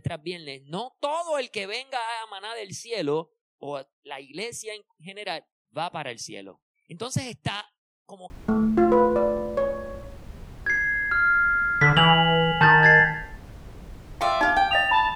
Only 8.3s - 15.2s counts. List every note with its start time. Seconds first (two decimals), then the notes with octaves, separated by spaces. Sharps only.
8.48 A3
8.77 F4
8.92 B4
9.16 D5
9.57 C#5
10.66 G#6 C7
11.11 F6
11.81 D3 B6
11.97 E3 G#5 F7 F#7
12.61 D#3 A5 G6 A6
12.83 G#6 A6 C7
14.21 F4 D5 E5 G5
14.41 D#4 G4 F5
14.56 G5
14.71 D#5 F5 D#6 F7
14.91 A5 B5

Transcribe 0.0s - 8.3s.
tras viernes. No todo el que venga a maná del cielo o la iglesia en general va para el cielo. Entonces está como